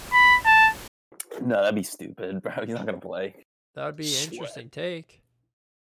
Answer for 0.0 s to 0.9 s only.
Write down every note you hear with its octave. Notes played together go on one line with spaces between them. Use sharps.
B5
A5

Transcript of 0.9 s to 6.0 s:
No, that'd be stupid, bro. He's not gonna play. That would be an Sweat. interesting take.